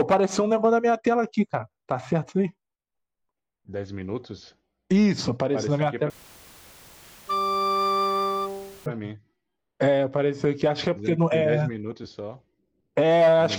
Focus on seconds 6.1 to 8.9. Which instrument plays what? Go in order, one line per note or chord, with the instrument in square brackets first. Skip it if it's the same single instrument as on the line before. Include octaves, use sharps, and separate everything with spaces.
[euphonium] G3 [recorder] D6